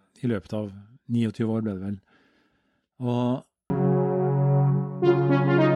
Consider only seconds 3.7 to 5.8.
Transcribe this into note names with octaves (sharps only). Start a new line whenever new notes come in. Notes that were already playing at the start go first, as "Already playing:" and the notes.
Already playing: C#3 F#3
C#3 F#3 F4
C#4
F4
D#4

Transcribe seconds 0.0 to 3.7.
i løpet av 29 år, ble det vel. Og